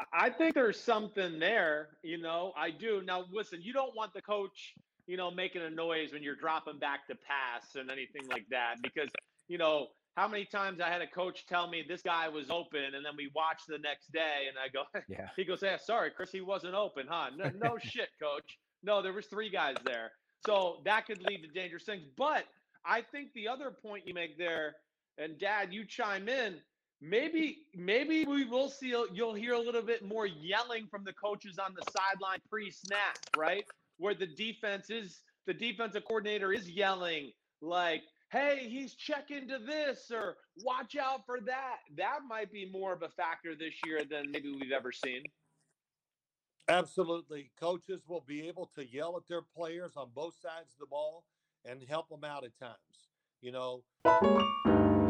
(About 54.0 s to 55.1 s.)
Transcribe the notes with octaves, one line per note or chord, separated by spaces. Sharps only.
B4 E5 A5 B5
G3 G#3 A#3 C#5
C#6 D6 F7
D2 G2 D#4 B4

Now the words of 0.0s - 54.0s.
I think there's something there, you know. I do. Now listen, you don't want the coach, you know, making a noise when you're dropping back to pass and anything like that because, you know, how many times I had a coach tell me this guy was open, and then we watch the next day, and I go, Yeah. he goes, yeah, sorry, Chris, he wasn't open, huh? No, no shit, coach. No, there was three guys there. So that could lead to dangerous things. But I think the other point you make there, and Dad, you chime in. Maybe, maybe we will see. You'll hear a little bit more yelling from the coaches on the sideline pre-snap, right? Where the defense is, the defensive coordinator is yelling like, "Hey, he's checking to this," or "Watch out for that." That might be more of a factor this year than maybe we've ever seen. Absolutely. Coaches will be able to yell at their players on both sides of the ball and help them out at times. You know,